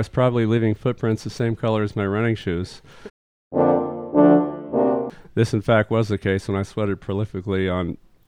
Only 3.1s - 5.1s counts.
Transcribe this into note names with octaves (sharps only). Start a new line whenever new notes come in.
F2 D3 A#3 D4
D2 D3 F3 D4
D2 C3 A#3 D4